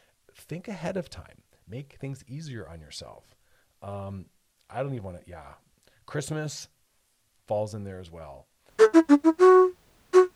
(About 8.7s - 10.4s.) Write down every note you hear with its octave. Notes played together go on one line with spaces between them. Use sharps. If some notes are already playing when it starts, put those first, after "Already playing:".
A4
E4
D4
E4
F#4
F#4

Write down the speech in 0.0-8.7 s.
Think ahead of time. Make things easier on yourself. Um, I don't even want to, yeah. Christmas falls in there as well.